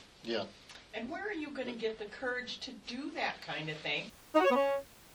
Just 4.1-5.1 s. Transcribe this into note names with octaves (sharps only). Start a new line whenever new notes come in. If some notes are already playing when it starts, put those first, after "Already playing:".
D#4
F#4
C#5
B3
C#4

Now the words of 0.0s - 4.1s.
Yeah. And where are you going to get the courage to do that kind of thing